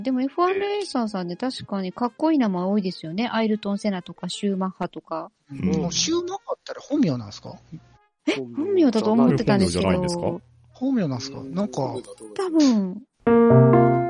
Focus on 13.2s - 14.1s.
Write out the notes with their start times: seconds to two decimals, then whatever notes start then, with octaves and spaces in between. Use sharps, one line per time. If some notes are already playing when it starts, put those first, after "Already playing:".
13.27 A#3
13.50 C3
13.73 F4